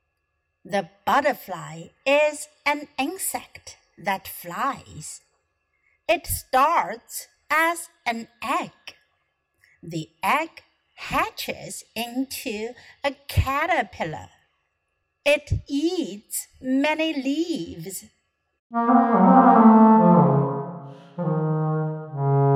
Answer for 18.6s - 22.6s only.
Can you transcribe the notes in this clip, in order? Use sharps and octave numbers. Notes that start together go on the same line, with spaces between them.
A#3
C4
A#3
F#3
C4
A#3
C4
A#3
A3
F3
C#3
F3
D#3
C#3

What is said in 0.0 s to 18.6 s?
The butterfly is an insect that flies. It starts as an egg. The egg hatches into a caterpillar. It eats many leaves.